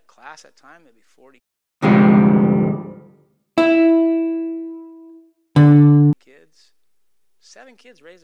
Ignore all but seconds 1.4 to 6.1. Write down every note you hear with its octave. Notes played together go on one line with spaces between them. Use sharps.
D2 G#2 C3 F3 G3 G#3
E4
D3